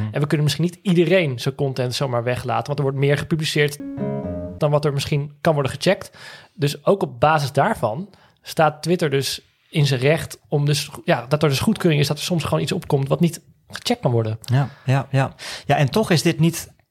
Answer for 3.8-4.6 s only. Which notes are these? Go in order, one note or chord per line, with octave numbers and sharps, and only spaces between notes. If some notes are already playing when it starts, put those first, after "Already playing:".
Already playing: C#4
C#3 G#3
F2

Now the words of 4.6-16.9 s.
dan wat er misschien kan worden gecheckt. Dus ook op basis daarvan staat Twitter dus in zijn recht om dus, ja, dat er dus goedkeuring is dat er soms gewoon iets opkomt wat niet gecheckt kan worden. Ja, ja, ja. ja, en toch is dit niet